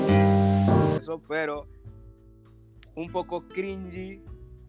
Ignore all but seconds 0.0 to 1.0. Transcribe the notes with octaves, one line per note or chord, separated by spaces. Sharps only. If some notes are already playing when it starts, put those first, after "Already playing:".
Already playing: D#3 G3 C4 G4 C5
G2
F1 D#2 D#3 G3 A#3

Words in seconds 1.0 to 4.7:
eso, pero un poco cringy